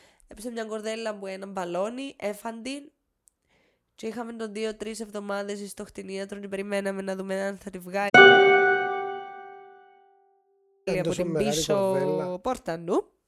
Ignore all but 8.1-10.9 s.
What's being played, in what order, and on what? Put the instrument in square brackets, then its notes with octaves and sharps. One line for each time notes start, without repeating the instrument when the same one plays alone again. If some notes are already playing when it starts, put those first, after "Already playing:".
[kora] G4 F#5